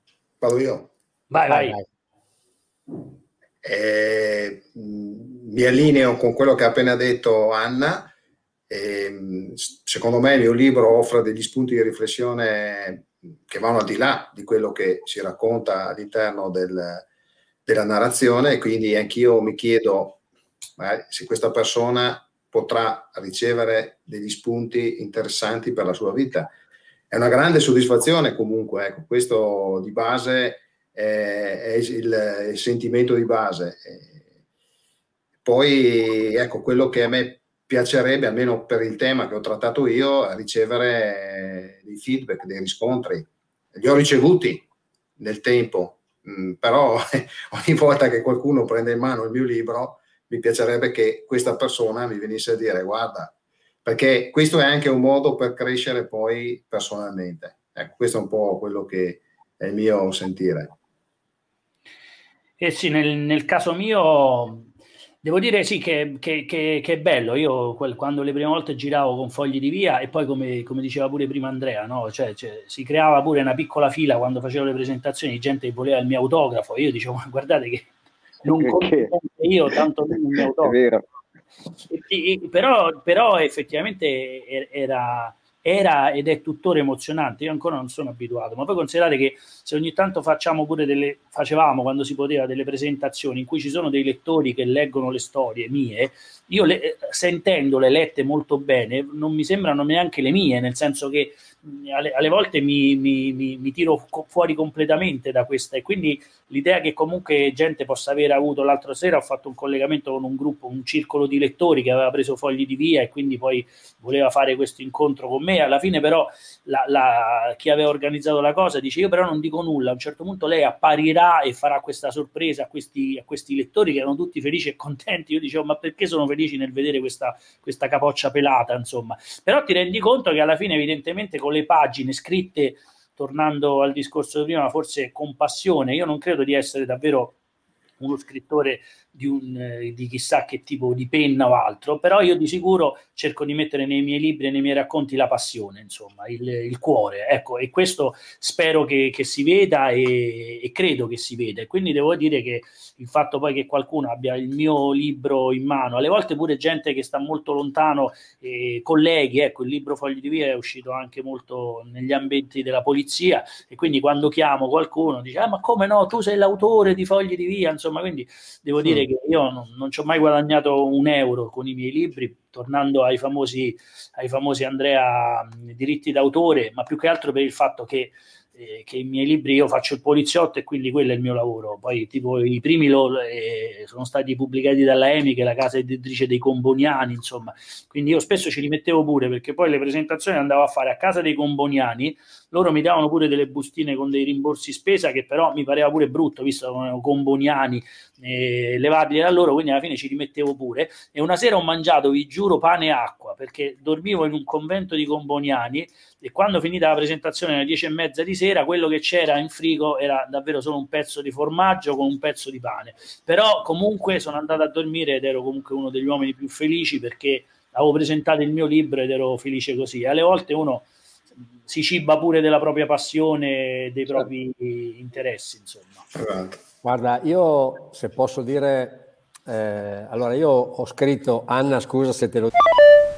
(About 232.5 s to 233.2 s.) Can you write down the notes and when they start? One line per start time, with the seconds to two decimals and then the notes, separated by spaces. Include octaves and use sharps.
232.54 F5
232.60 D6
232.66 E5
232.72 B5
232.78 D5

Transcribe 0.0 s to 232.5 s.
Vado io. Vai, vai. vai. Eh, mi allineo con quello che ha appena detto Anna. Eh, secondo me il mio libro offre degli spunti di riflessione che vanno al di là di quello che si racconta all'interno del, della narrazione quindi anch'io mi chiedo eh, se questa persona potrà ricevere degli spunti interessanti per la sua vita. È una grande soddisfazione comunque, ecco, questo di base è, il, il, sentimento di base. Poi ecco, quello che a me piacerebbe, almeno per il tema che ho trattato io, ricevere dei feedback, dei riscontri. Li ho ricevuti nel tempo, mm, però ogni volta che qualcuno prende in mano il mio libro, mi piacerebbe che questa persona mi venisse a dire guarda, perché questo è anche un modo per crescere poi personalmente. Ecco, questo è un po' quello che è il mio sentire. Eh sì, nel, nel caso mio Devo dire sì che, che, che, che è bello, io quel, quando le prime volte giravo con fogli di via e poi come, come diceva pure prima Andrea, no? cioè, cioè, si creava pure una piccola fila quando facevo le presentazioni, gente che voleva il mio autografo, io dicevo guardate che non conto io, tanto meno il mio autografo. E, e, però, però effettivamente era, era ed è tuttora emozionante. Io ancora non sono abituato, ma poi considerate che se ogni tanto facciamo pure delle, facevamo quando si poteva delle presentazioni in cui ci sono dei lettori che leggono le storie mie, io le, sentendole lette molto bene, non mi sembrano neanche le mie, nel senso che alle, alle volte mi, mi, mi, mi, tiro fuori completamente da questa e quindi l'idea che comunque gente possa aver avuto l'altra sera ho fatto un collegamento con un gruppo, un circolo di lettori che aveva preso fogli di via e quindi poi voleva fare questo incontro con me, alla fine però la, la, chi aveva organizzato la cosa dice io però non dico nulla, a un certo punto lei apparirà e farà questa sorpresa a questi, a questi lettori che erano tutti felici e contenti, io dicevo ma perché sono felici nel vedere questa, questa capoccia pelata insomma, però ti rendi conto che alla fine evidentemente con le pagine scritte, tornando al discorso di prima, forse con passione, io non credo di essere davvero uno scrittore di, un, eh, di chissà che tipo di penna o altro, però io di sicuro cerco di mettere nei miei libri e nei miei racconti la passione, insomma, il, il cuore, ecco, e questo spero che, che si veda e, e, credo che si veda, e quindi devo dire che il fatto poi che qualcuno abbia il mio libro in mano, alle volte pure gente che sta molto lontano, eh, colleghi, ecco, il libro Fogli di Via è uscito anche molto negli ambienti della polizia, e quindi quando chiamo qualcuno dice, ah ma come no, tu sei l'autore di Fogli di Via, insomma, quindi devo dire dire che io non, non ci ho mai guadagnato un euro con i miei libri, tornando ai famosi, ai famosi Andrea diritti d'autore, ma più che altro per il fatto che eh, che i miei libri io faccio il poliziotto e quindi quello è il mio lavoro. Poi, tipo, i primi lo, eh, sono stati pubblicati dalla EMI, che è la casa editrice dei Comboniani, insomma. Quindi io spesso ci rimettevo pure perché poi le presentazioni andavo a fare a casa dei Comboniani. Loro mi davano pure delle bustine con dei rimborsi spesa che però mi pareva pure brutto, visto che erano comboniani, eh, levarli da loro, quindi alla fine ci rimettevo pure. E una sera ho mangiato, vi giuro, pane e acqua perché dormivo in un convento di comboniani e quando finita la presentazione alle dieci e mezza di sera, quello che c'era in frigo era davvero solo un pezzo di formaggio con un pezzo di pane. Però comunque sono andato a dormire ed ero comunque uno degli uomini più felici perché avevo presentato il mio libro ed ero felice così. Alle volte uno si ciba pure della propria passione, dei propri interessi, insomma. Esatto. Guarda, io se posso dire, eh, allora io ho scritto, Anna scusa se te lo